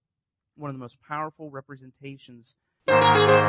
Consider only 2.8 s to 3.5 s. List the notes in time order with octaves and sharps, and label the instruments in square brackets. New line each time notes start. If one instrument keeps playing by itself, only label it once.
[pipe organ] G#2 D#3 A#3 [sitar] C5
[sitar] A#4
G#4
C5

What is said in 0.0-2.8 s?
One of the most powerful representations